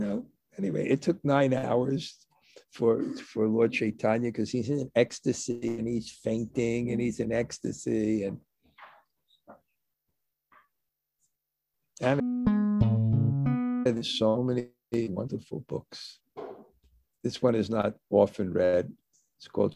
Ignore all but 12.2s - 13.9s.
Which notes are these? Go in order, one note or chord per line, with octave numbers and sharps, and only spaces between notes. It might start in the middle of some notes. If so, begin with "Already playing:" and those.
Already playing: B3
G#3
A2
C#3
B3